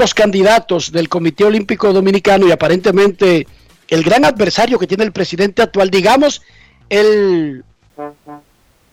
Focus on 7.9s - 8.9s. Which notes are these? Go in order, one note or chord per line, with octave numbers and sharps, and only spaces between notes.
D3
D3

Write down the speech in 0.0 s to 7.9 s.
los candidatos del Comité Olímpico Dominicano y aparentemente el gran adversario que tiene el presidente actual, digamos, el